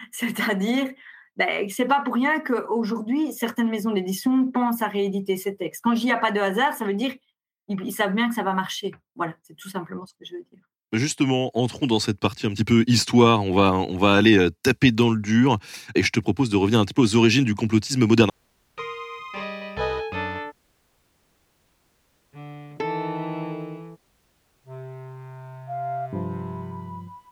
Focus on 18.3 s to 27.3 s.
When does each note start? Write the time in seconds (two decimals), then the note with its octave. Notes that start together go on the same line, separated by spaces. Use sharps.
18.78 A#4 C6 D#6
19.34 G3 G#4 D#5 B5
19.77 C2 A4 B4 D#5 G#5
20.12 F#2 D4 A4 D#6
22.34 D3
22.80 D#3 E3 A4
24.66 C3
25.67 F5
26.13 G2 F3 B5